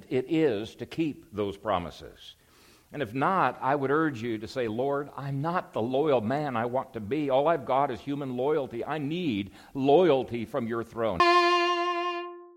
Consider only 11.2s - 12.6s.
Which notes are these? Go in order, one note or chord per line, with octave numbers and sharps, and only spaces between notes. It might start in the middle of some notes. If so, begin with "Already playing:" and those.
Already playing: F4